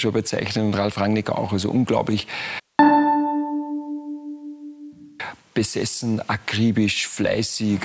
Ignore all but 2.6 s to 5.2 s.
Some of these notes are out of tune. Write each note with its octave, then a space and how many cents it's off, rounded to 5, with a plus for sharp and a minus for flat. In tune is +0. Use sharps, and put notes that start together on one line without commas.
D4 +0 A5 +10